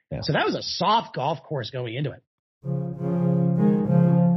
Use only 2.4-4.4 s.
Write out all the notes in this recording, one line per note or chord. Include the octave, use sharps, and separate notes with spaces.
C#3 F3
C#3 F3
D#3 G#3
C#3 F3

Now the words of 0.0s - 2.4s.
Yeah. So that was a soft golf course going into it.